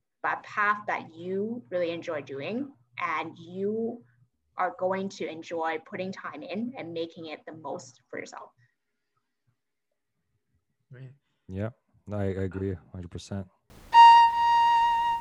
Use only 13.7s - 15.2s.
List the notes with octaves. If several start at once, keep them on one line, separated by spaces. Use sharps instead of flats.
A#5
A#5